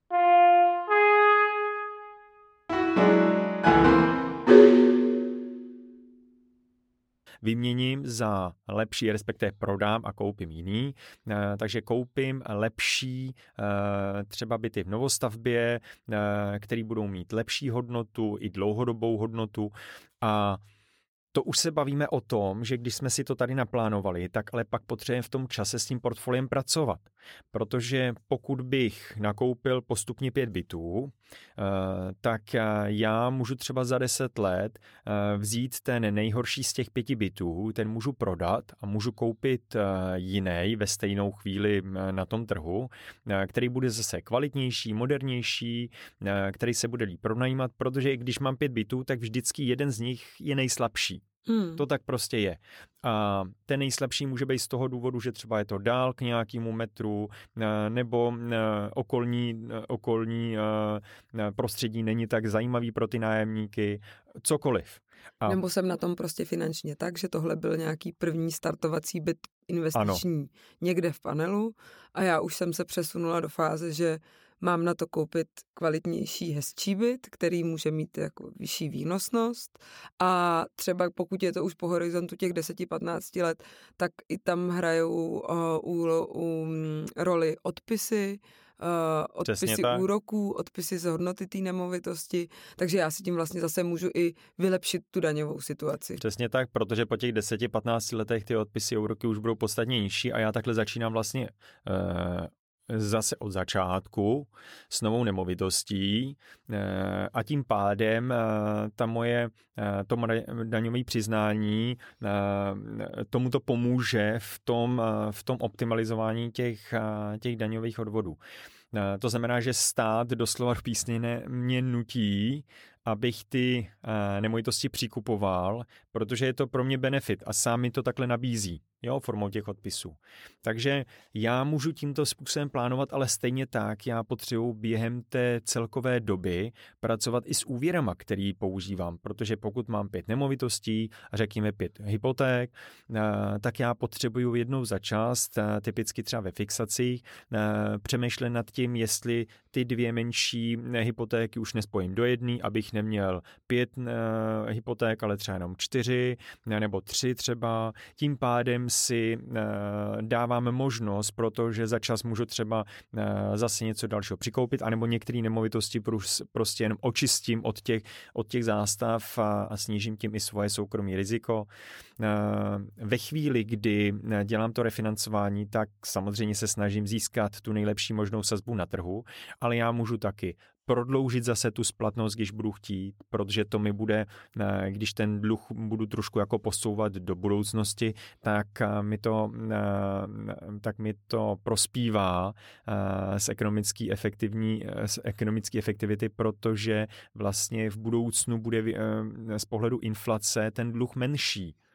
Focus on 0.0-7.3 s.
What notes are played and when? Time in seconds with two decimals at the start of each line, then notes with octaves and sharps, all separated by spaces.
0.12 F4
0.89 G#4
2.69 E4 F#4
2.96 F#3 G#3 D4 E4
3.64 C#2 E3 A3 E4 G#5 F#6
3.84 E3 A#3 C4 C6
4.47 B3 F4 F#4 G#4 A#4 C#5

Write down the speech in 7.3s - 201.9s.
vyměním za lepší, respektive prodám a koupím jiný. Eh, takže koupím lepší eh, třeba byty v novostavbě, eh, které budou mít lepší hodnotu i dlouhodobou hodnotu a to už se bavíme o tom, že když jsme si to tady naplánovali, tak ale pak potřebujeme v tom čase s tím portfoliem pracovat. Protože pokud bych nakoupil postupně pět bytů, eh, tak eh, já můžu třeba za deset let eh, vzít ten nejhorší z těch pěti bytů, ten můžu prodat a můžu koupit jiný ve stejnou chvíli na tom trhu, který bude zase kvalitnější, modernější, který se bude líp pronajímat, protože když mám pět bytů, tak vždycky jeden z nich je nejslabší. Hmm. To tak prostě je. A ten nejslabší může být z toho důvodu, že třeba je to dál k nějakému metru, eh, nebo eh, okolní, eh, okolní prostředí není tak zajímavý pro ty nájemníky, cokoliv. A... Nebo jsem na tom prostě finančně tak, že tohle byl nějaký první startovací byt investiční ano. někde v panelu a já už jsem se přesunula do fáze, že mám na to koupit kvalitnější, hezčí byt, který může mít jako vyšší výnosnost. A třeba pokud je to už po horizontu těch 10-15 let, tak i tam hrajou uh, u, u, roli odpisy, uh, odpisy úroků, odpisy z hodnoty té nemovitosti, takže já si tím vlastně zase můžu i vylepšit tu daňovou situaci. Přesně tak, protože po těch 10-15 letech ty odpisy úroky už budou podstatně nižší a já takhle začínám vlastně uh, zase od začátku s novou nemovitostí eh, a tím pádem eh, ta moje to daňové přiznání tomu to pomůže v tom, v tom optimalizování těch, těch daňových odvodů. To znamená, že stát doslova v písně mě nutí, abych ty nemovitosti přikupoval, protože je to pro mě benefit a sám mi to takhle nabízí jo, formou těch odpisů. Takže já můžu tímto způsobem plánovat, ale stejně tak já potřebuji během té celkové doby pracovat i s úvěrama, který používám, protože pokud mám pět nemovitostí a řekněme pět hypoték, eh, tak já potřebuju jednou za čas, eh, typicky třeba ve fixacích, eh, přemýšlet nad tím, jestli ty dvě menší hypotéky už nespojím do jedné, abych neměl pět hypoték, ale třeba jenom čtyři nebo tři třeba. Tím pádem si uh, dávám možnost, protože za čas můžu třeba uh, zase něco dalšího přikoupit, anebo některé nemovitosti prostě jenom očistím od těch, od těch zástav a, a snížím tím i svoje soukromí riziko. Uh, ve chvíli, kdy dělám to refinancování, tak samozřejmě se snažím získat tu nejlepší možnou sazbu na trhu, ale já můžu taky prodloužit zase tu splatnost, když budu chtít, protože to mi bude, eh, když ten dluh budu trošku jako posouvat do budoucnosti, tak eh, mi to, eh, tak mi to prospívá z ekonomické efektivní, z ekonomické efektivity, protože vlastně v budoucnu bude z pohledu inflace ten dluh menší.